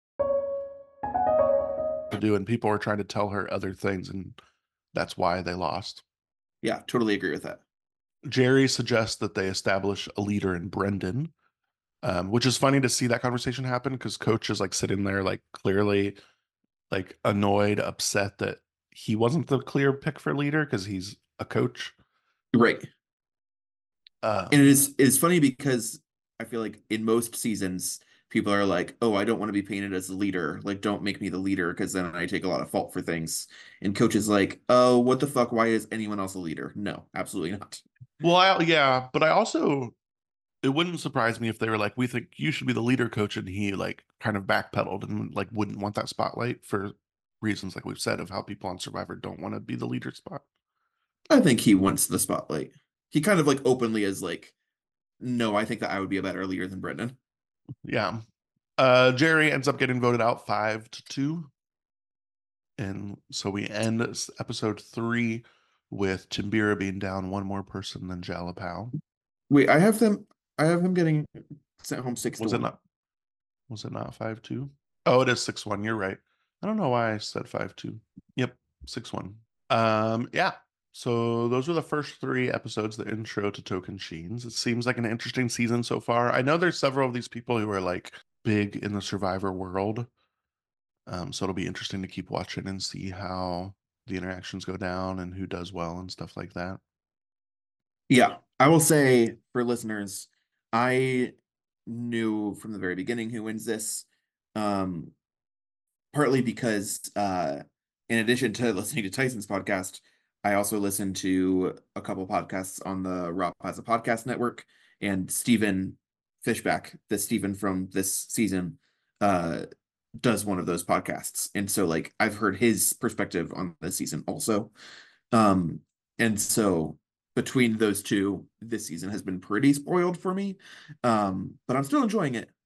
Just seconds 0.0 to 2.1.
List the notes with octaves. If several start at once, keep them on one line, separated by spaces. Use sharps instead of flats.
C#5
G#5
F#5
D#5
C#5
C#5
D#5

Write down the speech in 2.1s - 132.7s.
to do, and people were trying to tell her other things, and that's why they lost. Yeah, totally agree with that. Jerry suggests that they establish a leader in Brendan, um, which is funny to see that conversation happen because Coach is like sitting there, like clearly, like annoyed, upset that he wasn't the clear pick for leader because he's a coach. Right. Uh, And it is it is funny because I feel like in most seasons people are like, "Oh, I don't want to be painted as the leader. Like don't make me the leader because then I take a lot of fault for things." And coach is like, "Oh, what the fuck? Why is anyone else a leader?" No, absolutely not. well, I, yeah, but I also it wouldn't surprise me if they were like, we think you should be the leader coach, and he like kind of backpedaled and like wouldn't want that spotlight for reasons like we've said of how people on Survivor don't want to be the leader spot. I think he wants the spotlight. He kind of like openly is like, no, I think that I would be a better leader than Brendan. Yeah. Uh Jerry ends up getting voted out five to two. And so we end episode three with Timbira being down one more person than Jalapao. Wait, I have them. I have him getting sent home six. Was it one. not? Was it not five two? Oh, it is six one. You're right. I don't know why I said five two. Yep, six one. Um, yeah. So those were the first three episodes, the intro to Tocantins. It seems like an interesting season so far. I know there's several of these people who are like big in the Survivor world. Um, so it'll be interesting to keep watching and see how the interactions go down and who does well and stuff like that. Yeah, I will say for listeners, I knew from the very beginning who wins this. Um, partly because uh, in addition to listening to Tyson's podcast, I also listen to a couple podcasts on the Raw a Podcast Network, and Stephen Fishbach, the Stephen from this season, uh, does one of those podcasts, and so like I've heard his perspective on this season also. Um, and so between those two, this season has been pretty spoiled for me. Um, but I'm still enjoying it,